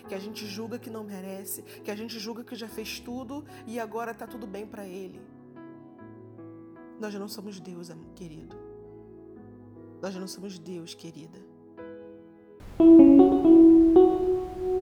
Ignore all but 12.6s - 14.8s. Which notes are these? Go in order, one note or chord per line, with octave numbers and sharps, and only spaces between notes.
E4
C#4
F#4
F#4
E4
F#4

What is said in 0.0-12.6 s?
que a gente julga que não merece, que a gente julga que já fez tudo e agora está tudo bem para ele. Nós não somos Deus, querido. Nós não somos Deus, querida.